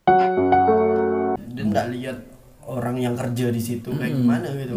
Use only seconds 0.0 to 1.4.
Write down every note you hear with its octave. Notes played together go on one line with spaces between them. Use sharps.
F#3 F#5
F#2
F#5
A3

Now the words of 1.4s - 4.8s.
Dan nggak lihat orang yang kerja di situ kayak gimana gitu.